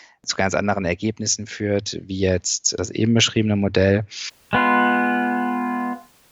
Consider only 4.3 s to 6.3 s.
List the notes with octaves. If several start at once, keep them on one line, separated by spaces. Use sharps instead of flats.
G#3 B3 F4